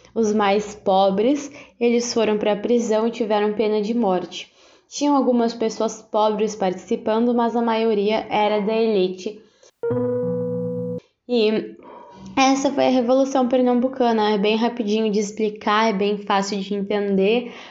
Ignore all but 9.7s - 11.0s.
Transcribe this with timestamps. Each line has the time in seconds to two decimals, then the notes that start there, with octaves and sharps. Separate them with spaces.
9.83 A#4
9.90 A#2 B3 B4
10.23 F3
10.56 F3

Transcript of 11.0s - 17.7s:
E essa foi a Revolução Pernambucana. É bem rapidinho de explicar, é bem fácil de entender.